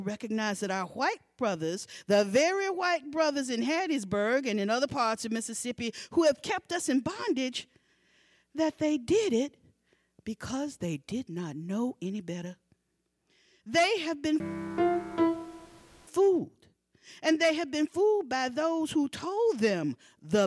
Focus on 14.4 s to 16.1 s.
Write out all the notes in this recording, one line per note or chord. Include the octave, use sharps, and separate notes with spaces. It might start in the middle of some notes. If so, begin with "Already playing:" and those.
Already playing: G2 E3
F4
E4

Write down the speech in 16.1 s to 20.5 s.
fooled. And they have been fooled by those who told them the